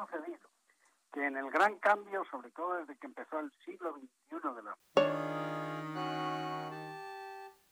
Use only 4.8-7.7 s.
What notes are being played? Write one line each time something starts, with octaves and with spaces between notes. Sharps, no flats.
D#3 D4 F4 G#4 C#5
C#4 F#4 F#6
G4 A5